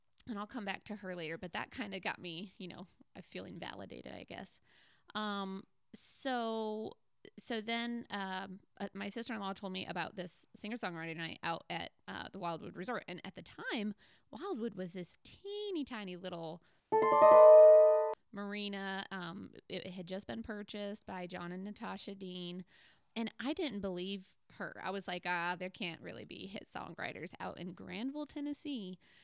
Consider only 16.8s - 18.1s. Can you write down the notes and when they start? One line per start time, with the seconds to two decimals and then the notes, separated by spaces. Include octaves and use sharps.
16.92 A4
17.02 C6
17.12 D5
17.22 D#5
17.31 B4